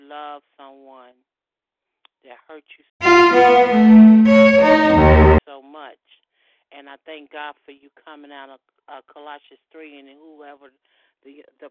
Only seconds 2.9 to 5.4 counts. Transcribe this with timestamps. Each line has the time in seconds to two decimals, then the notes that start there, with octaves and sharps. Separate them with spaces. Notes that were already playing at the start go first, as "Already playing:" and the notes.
3.02 F4
3.34 B3
3.70 A3
4.26 C#5
4.62 D#4
4.94 D#2